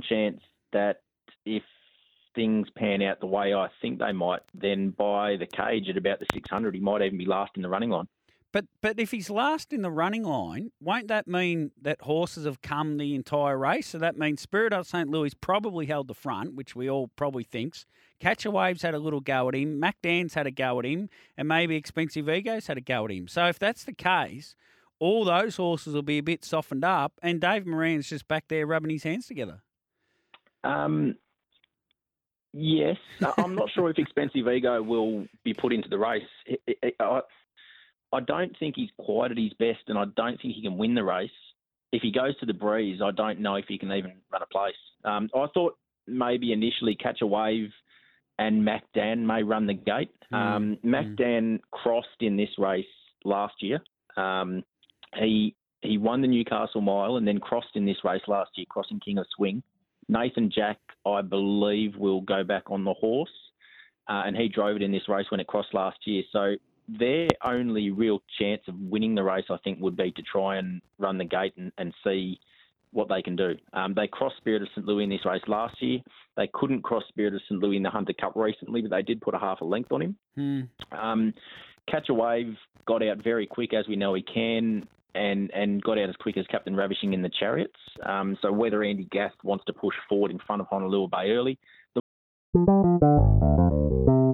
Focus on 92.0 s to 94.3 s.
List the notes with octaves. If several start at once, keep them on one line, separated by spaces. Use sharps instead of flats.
F3
G3
F3
D3
G#1
D2
F2
D2
C2
C3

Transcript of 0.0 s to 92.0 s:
chance that if things pan out the way I think they might, then by the cage at about the 600, he might even be last in the running line. But but if he's last in the running line, won't that mean that horses have come the entire race? So that means Spirit of St. Louis probably held the front, which we all probably thinks. Catch a Wave's had a little go at him. Mac Dan's had a go at him, and maybe Expensive Egos had a go at him. So if that's the case, all those horses will be a bit softened up, and Dave Moran's just back there rubbing his hands together. Um, yes, I'm not sure if Expensive Ego will be put into the race. I don't think he's quite at his best, and I don't think he can win the race. If he goes to the breeze, I don't know if he can even run a place. Um, I thought maybe initially catch a wave and Mac Dan may run the gate. Mm. Um, Mac mm. Dan crossed in this race last year. Um, he he won the Newcastle Mile and then crossed in this race last year, crossing King of Swing. Nathan Jack, I believe, will go back on the horse, uh, and he drove it in this race when it crossed last year. So their only real chance of winning the race, I think, would be to try and run the gate and, and see what they can do. Um, they crossed Spirit of St. Louis in this race last year. They couldn't cross Spirit of St. Louis in the Hunter Cup recently, but they did put a half a length on him. Hmm. Um, Catch a Wave got out very quick, as we know he can, and, and got out as quick as Captain Ravishing in the chariots. Um, so whether Andy Gath wants to push forward in front of Honolulu Bay early, the